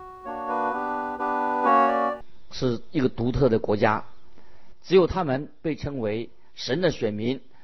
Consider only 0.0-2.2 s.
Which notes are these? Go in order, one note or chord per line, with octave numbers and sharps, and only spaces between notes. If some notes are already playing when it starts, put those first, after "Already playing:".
Already playing: F#4
A#3 D4 F#4 C#5
B4
B3 D4 G4
B3 D4 G4 B4
A#3 C#4 F#4 C#5
D5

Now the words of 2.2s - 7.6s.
是一个独特的国家，只有他们被称为神的选民，